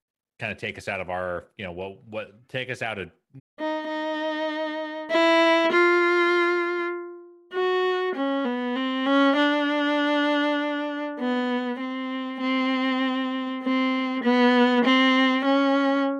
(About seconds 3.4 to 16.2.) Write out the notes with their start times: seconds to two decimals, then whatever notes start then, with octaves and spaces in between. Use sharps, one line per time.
3.59 D#4
3.88 D#4
5.10 E4
5.72 F4
7.53 F#4
8.15 C#4
8.45 B3
8.76 C4
9.06 C#4
9.36 D4
11.19 B3
11.80 C4
12.40 C4
13.62 C4
14.23 B3
14.84 C4
15.45 C#4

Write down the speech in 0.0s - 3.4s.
Kind of take us out of our, you know, what what take us out of